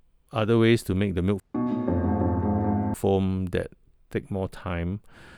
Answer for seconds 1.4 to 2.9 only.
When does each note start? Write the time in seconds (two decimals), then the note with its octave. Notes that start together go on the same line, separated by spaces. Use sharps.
1.54 B2
1.71 A2
1.88 F2
2.04 G#2
2.21 F2
2.42 G#2
2.64 G#2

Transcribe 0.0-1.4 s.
other ways to make the milk